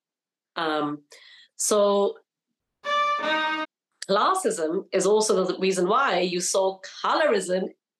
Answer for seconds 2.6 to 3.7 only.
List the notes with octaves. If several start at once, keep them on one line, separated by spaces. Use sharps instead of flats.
D5
D#4